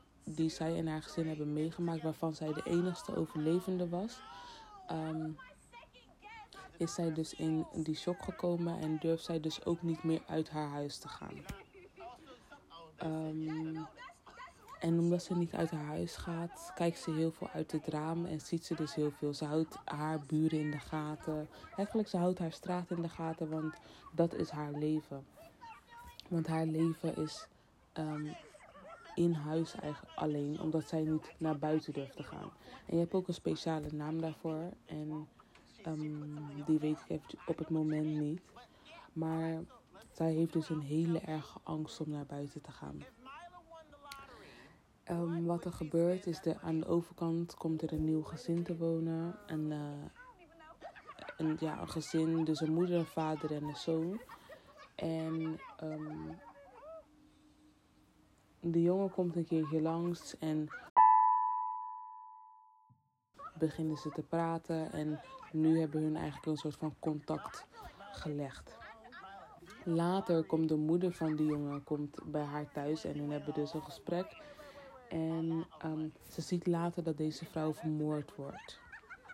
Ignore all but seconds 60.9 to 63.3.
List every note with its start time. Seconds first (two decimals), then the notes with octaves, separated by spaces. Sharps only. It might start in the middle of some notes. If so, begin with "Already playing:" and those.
60.97 A5 B5